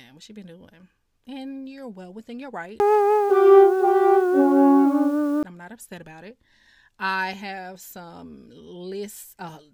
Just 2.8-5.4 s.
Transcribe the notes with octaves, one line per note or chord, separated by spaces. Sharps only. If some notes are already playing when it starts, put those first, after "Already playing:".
Already playing: G#4
F#4 G4
G4
C#4
D4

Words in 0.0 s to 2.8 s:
What's she been doing? And you're well within your right.